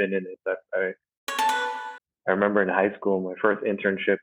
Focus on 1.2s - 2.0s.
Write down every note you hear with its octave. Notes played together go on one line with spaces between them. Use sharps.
C#5
A5
B4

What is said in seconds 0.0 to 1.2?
been in it. I,